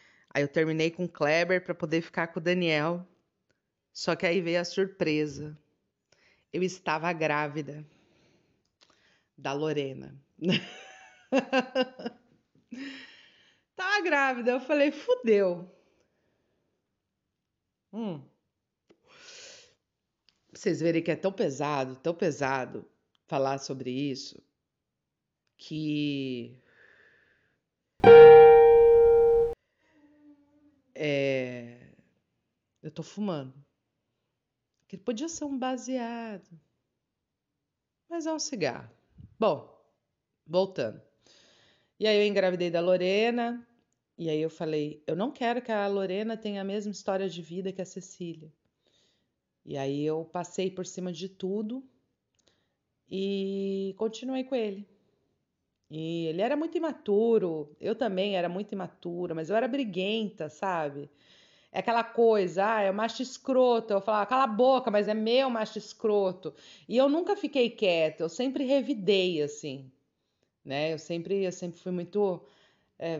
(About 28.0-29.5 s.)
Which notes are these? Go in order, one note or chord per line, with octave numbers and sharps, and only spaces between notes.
A#4 G5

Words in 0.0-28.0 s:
Aí eu terminei com o Kleber para poder ficar com o Daniel. Só que aí veio a surpresa. Eu estava grávida da Lorena. Tava grávida. Eu falei, fudeu. Hum. Pra vocês verem que é tão pesado, tão pesado falar sobre isso, que